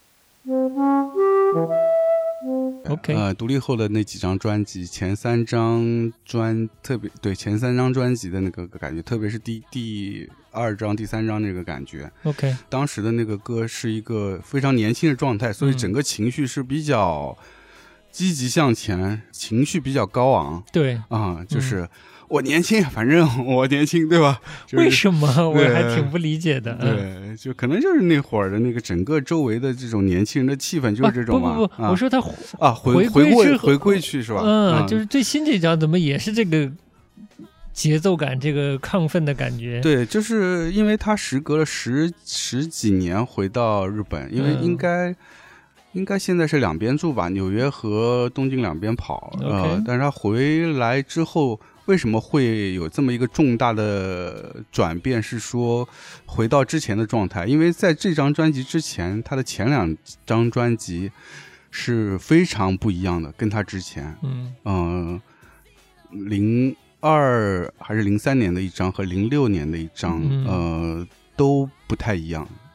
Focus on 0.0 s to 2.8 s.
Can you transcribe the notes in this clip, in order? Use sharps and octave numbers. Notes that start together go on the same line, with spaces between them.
C4
C#4
G4
E3
E5
C4